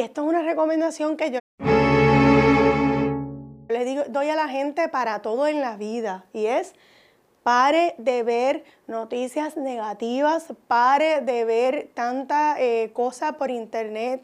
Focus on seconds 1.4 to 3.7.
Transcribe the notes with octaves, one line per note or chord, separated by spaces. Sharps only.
D2 C#3 C#4 A4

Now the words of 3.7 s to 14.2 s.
le digo, doy a la gente para todo en la vida, y es pare de ver noticias negativas, pare de ver tanta eh, cosa por internet,